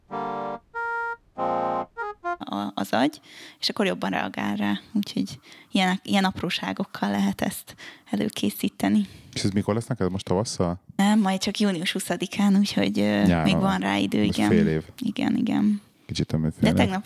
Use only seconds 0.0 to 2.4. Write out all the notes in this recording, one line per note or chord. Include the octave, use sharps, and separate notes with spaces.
D3 G3 A#3
A#4
A#2 F3 G#3 C4
A#4
G#4
F4